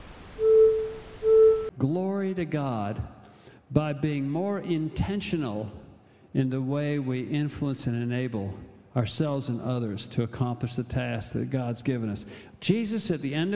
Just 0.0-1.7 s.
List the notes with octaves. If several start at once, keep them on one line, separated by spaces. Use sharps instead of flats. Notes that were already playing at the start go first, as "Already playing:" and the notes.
A4
A4